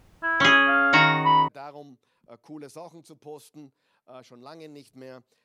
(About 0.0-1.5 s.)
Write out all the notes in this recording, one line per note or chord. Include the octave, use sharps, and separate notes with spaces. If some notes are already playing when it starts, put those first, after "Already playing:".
E4
C#4 G#4
F5
D#3 F#4 A#5
B5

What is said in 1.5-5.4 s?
darum, äh, coole Sachen zu posten, äh, schon lange nicht mehr.